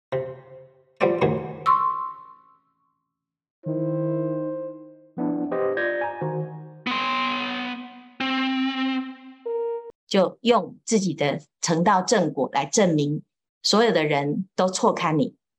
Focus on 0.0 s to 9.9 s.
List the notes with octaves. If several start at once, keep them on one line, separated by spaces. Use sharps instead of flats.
C3
F3 G3 B3 C4 D5
A2 C3 D#3 F#3 G#4
C6 C#6 E6
D#3 E4 C5
F3 B3 D4 E4
G4 B4 C5 D#5
F4 D5 G6 G#6 A#6
G#5 A#5
D#3 F#4 C5
B3 C6
C4
A#4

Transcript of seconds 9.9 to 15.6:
就用自己的成道正果来证明，所有的人都错看你。